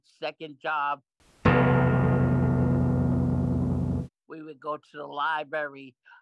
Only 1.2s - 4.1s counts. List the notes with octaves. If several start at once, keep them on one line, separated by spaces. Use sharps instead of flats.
F1 B1 E2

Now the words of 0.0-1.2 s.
second job.